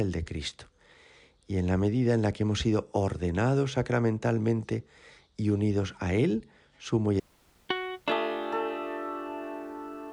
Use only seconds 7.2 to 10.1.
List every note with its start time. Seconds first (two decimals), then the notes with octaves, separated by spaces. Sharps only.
7.70 F#4
8.08 A3 D4 F4 G4 G#5 D#6
8.52 A4